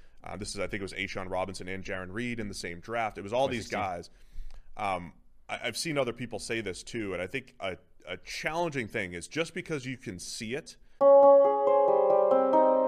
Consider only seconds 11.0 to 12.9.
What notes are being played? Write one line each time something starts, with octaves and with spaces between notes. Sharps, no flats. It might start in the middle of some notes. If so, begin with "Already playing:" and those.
C#4
C#4
G#4
C5
G3
G3
C4
D#4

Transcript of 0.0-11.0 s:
uh, this is I think it was A'Shawn Robinson and Jarran Reed in the same draft. It was all these guys. Um, I, have seen other people say this too, and I think a, a challenging thing is just because you can see it